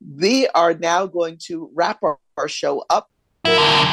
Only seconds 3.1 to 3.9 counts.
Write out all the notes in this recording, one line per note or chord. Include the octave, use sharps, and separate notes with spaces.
F#3 E4 A#4
E2 D3